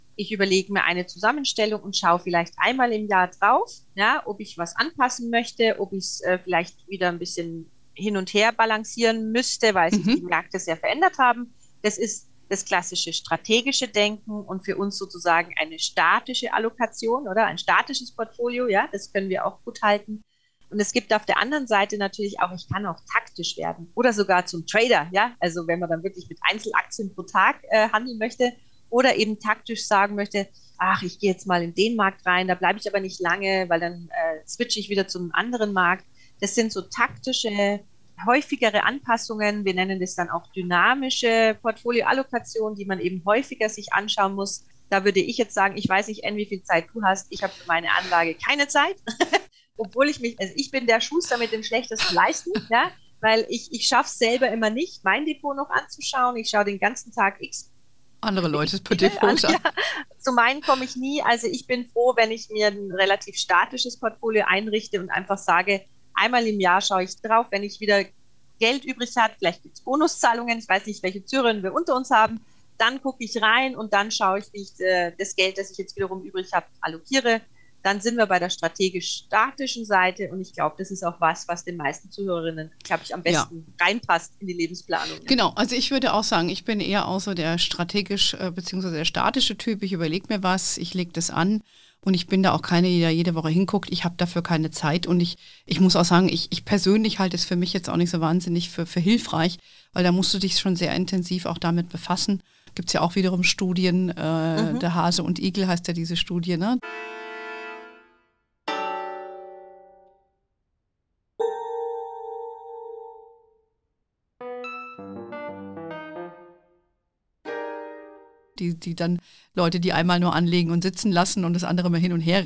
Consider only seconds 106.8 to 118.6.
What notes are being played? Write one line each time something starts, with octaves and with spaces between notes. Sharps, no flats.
A3 B3 E4 F4 A4
F#3 D4 G4 A4
A4 A#4 G5 A5 A#5
B3
E6
G2
A#2
D4
G2
E3
D#4
F3
D#4 G4 G#4 A#4 D5